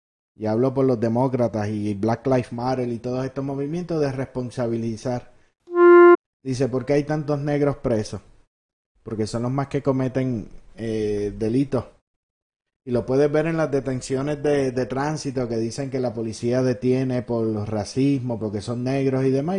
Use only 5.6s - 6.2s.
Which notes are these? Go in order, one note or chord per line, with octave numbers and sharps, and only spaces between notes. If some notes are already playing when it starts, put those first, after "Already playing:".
F4